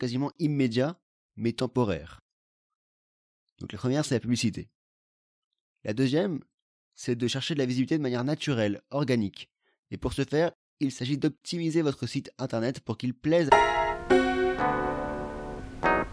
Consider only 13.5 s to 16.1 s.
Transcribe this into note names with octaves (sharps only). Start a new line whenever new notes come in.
F4 G#4 A#4 E5 A#5
C4 F#4
D2 D3 B3
E2 F#3 D#4